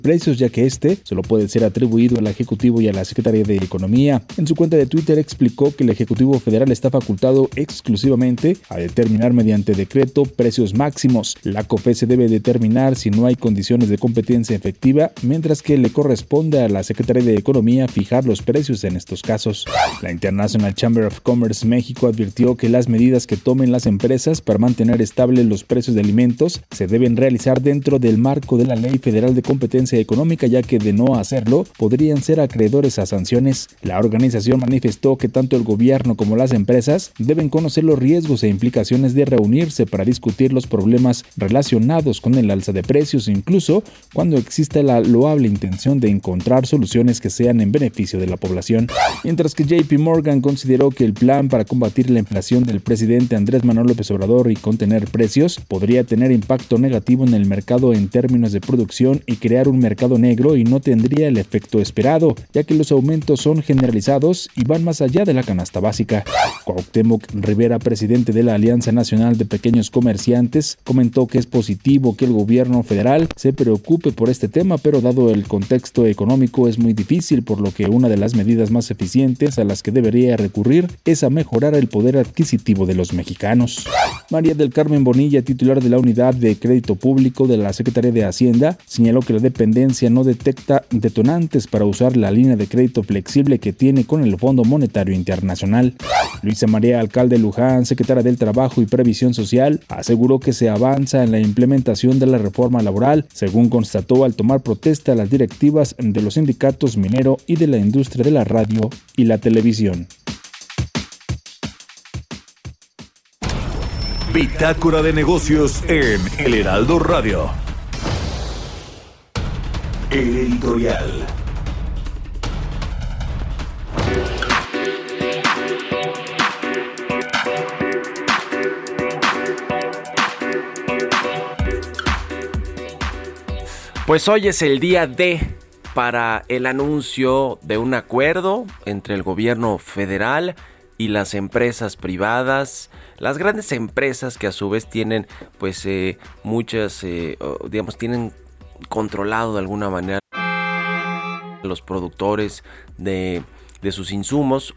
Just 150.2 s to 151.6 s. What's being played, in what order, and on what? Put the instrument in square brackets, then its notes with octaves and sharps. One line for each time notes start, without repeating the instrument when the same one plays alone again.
[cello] F3 G#4 [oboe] C5 [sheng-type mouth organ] D6 E6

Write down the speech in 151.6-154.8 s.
los productores de, de sus insumos.